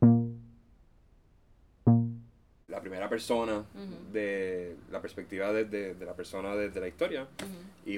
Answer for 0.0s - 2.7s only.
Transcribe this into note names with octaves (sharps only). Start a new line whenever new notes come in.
A#2 A#3
A#2 A#3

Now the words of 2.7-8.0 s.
la primera persona, de la perspectiva de, de, de la persona desde la historia, y